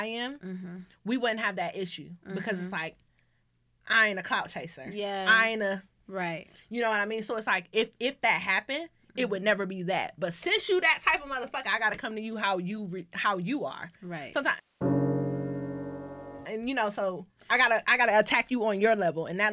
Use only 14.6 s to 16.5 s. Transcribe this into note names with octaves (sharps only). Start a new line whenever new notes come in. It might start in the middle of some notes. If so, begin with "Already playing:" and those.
F#1 C#3 F#3 D4 A#4